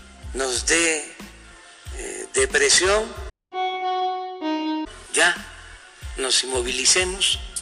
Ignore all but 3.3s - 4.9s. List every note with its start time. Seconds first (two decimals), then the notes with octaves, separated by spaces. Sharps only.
3.53 F#4
3.83 F#4
4.42 D#4